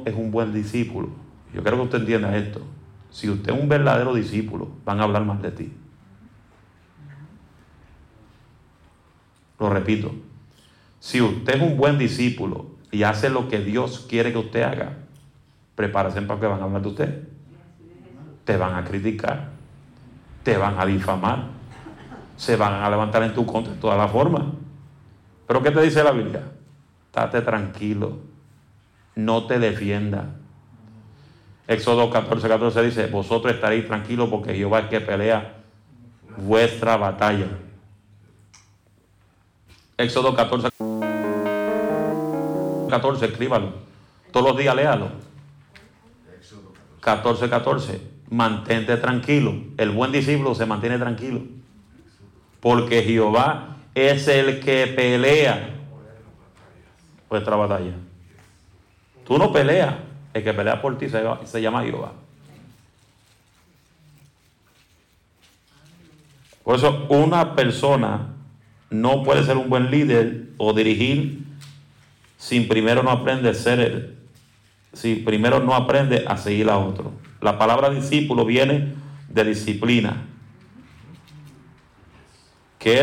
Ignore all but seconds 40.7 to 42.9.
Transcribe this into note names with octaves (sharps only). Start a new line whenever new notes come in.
A2
D#4
G#3
D#4
A3
D#3
E4
C#4
F#3